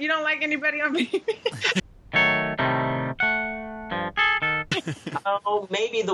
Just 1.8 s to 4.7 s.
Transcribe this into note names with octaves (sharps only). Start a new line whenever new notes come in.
D#3 F#3 A3 C#5
A2 C3 D#3 G3 A3
A3 F#5
G2 F3
G#4 A4
D#3 A4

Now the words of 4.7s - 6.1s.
oh, maybe the